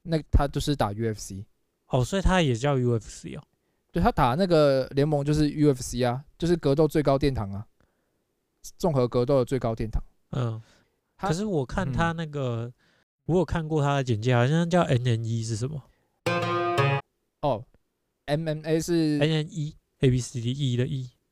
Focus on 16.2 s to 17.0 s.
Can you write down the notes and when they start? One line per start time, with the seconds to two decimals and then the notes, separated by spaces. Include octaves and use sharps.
16.26 F3
16.42 F3
16.78 C#3